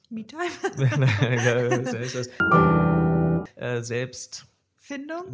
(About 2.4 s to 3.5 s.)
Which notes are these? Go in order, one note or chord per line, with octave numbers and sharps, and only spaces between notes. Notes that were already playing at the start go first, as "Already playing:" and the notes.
Already playing: F6
E2 C3 E3 G3 D4 D6